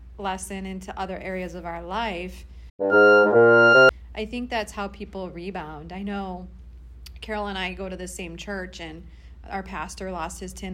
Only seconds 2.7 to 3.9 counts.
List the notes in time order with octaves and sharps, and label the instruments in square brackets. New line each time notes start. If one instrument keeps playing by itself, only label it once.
[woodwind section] G2
[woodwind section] G#2 [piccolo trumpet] F6
[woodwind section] G#2
[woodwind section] A#2 [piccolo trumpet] F6
[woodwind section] C3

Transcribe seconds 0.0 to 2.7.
lesson into other areas of our life,